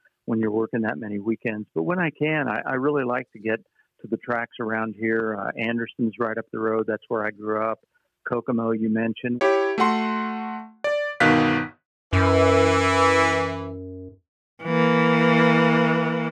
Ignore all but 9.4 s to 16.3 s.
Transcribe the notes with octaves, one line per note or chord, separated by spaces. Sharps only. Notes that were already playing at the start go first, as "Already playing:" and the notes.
E4 G4 C#5
A3 F#4 F#5 C6
D5
G1 B2 D#3 F5 F#6 B6
F#2 E3
E3 A#3